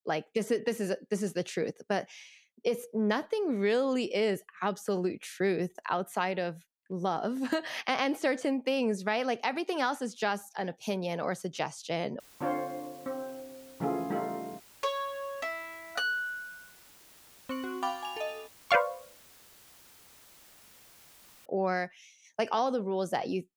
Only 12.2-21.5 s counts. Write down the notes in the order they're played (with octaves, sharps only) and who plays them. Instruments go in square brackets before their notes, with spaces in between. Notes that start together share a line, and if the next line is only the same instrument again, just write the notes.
[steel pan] D3 C4 D4 F4 C5 C#5
C4
C#3 E3 F3 A3 F4 G#4
G3 A3 D#4 F4
[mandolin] C#5
E4
F#6
[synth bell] C4 C#6 F#7
F#4
F5 G5 B5 D6 A6
G#5 F7
A4 D#5
[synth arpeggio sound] B4 C5 D5 F5 C#6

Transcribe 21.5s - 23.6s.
or like all the rules that you